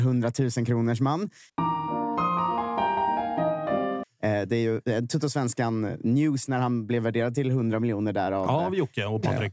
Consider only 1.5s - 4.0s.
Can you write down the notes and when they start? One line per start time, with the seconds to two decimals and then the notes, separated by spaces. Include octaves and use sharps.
1.58 D#3 A#5 D6
1.88 A#3 D4 F4
2.17 F3 C6 D#6
2.37 A#5 D6
2.48 A#3 F4
2.58 G#5 C6
2.77 G3 G5 A#5
2.97 G5 A#5
3.07 A#3 D#4
3.17 F5 G#5
3.37 D#3 D#5 G5
3.67 G3 C4 F4 D5 F5